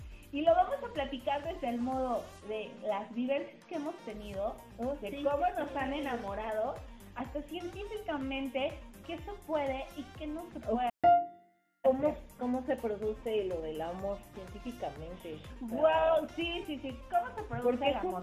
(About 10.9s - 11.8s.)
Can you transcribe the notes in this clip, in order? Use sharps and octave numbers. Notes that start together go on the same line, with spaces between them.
F5